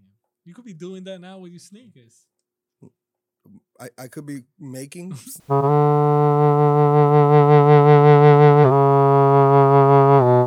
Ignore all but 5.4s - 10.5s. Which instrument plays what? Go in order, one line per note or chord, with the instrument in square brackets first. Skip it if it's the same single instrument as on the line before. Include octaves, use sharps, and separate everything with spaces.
[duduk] C#3
C#3
D3
C3
C#3
B2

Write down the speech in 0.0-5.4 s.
You could be doing that now with your sneakers. I, I could be making